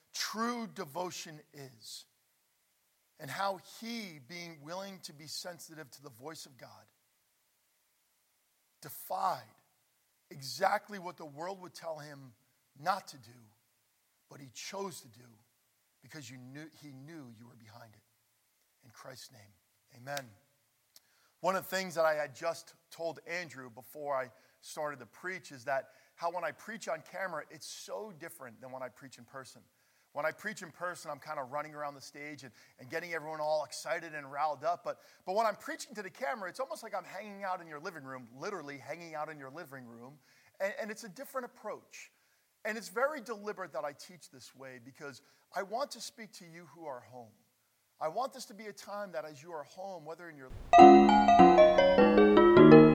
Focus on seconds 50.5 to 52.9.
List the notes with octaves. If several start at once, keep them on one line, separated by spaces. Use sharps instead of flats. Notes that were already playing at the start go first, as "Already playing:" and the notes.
F5
G#3 C#4 F4 F#5
G#5
F5
F#3 C#4 F4 F#5
D#5
C#5
G#3 D#4 B4
G#4
F4
D#3 A#3 D#4 F#4
A#4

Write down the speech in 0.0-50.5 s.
true devotion is and how he, being willing to be sensitive to the voice of God, defied exactly what the world would tell him not to do, but he chose to do because you knew, he knew you were behind it. In Christ's name, amen. One of the things that I had just told Andrew before I started to preach is that how when I preach on camera, it's so different than when I preach in person. When I preach in person, I'm kind of running around the stage and, and getting everyone all excited and riled up. But, but when I'm preaching to the camera, it's almost like I'm hanging out in your living room, literally hanging out in your living room. And, and it's a different approach. And it's very deliberate that I teach this way because I want to speak to you who are home. I want this to be a time that as you are home, whether in your